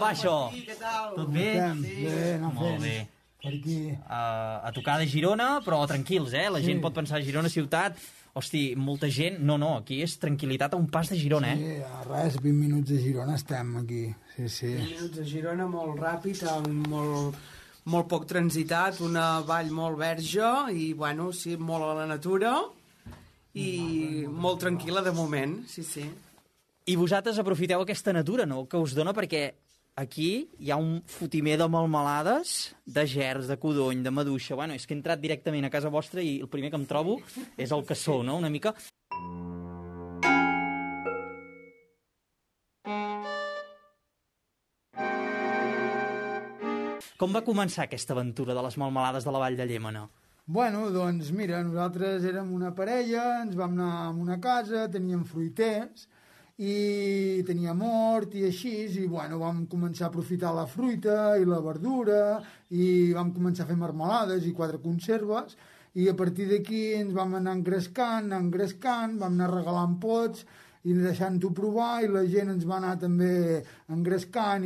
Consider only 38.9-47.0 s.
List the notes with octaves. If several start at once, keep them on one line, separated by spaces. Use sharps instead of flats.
F2 B5
C#4 F4 G#4 F5 G5 B5 C#7
A#4 B4
G#3
D5
C3 G#3 A#3 F#4 G5
A#3 D4 G#4